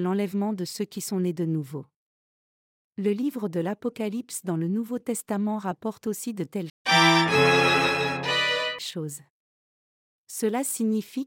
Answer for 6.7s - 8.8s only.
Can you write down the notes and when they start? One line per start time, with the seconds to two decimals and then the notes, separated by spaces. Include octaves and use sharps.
6.88 E3 E4 G5 A#5 D6 A6
7.30 F2 C#3 G#5 E6
8.25 B4 D5 D#5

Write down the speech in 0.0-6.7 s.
l'enlèvement de ceux qui sont nés de nouveau. Le livre de l'Apocalypse dans le Nouveau Testament rapporte aussi de telles